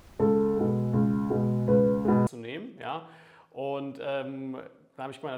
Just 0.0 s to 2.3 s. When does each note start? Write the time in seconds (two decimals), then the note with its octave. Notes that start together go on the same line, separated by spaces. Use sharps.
0.19 C#2 A4
0.56 B2 G#3
0.93 C#2
1.30 B2 G#3
1.68 C#2 B4
2.05 B2 G#3